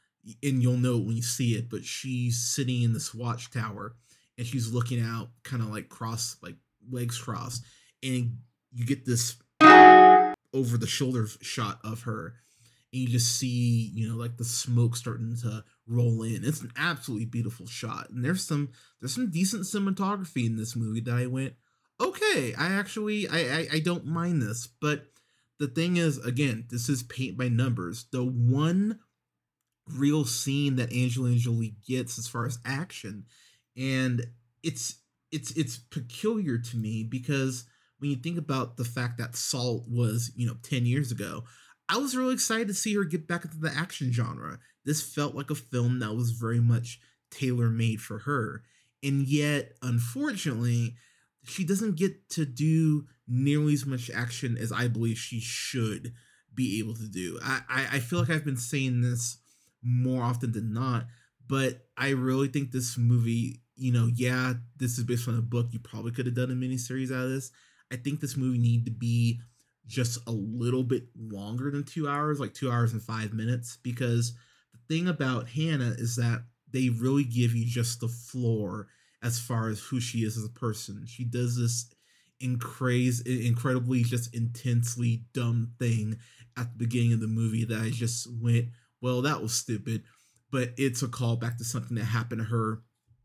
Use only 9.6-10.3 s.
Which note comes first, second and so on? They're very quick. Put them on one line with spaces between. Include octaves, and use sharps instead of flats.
D#4 F#3 F#4 G#4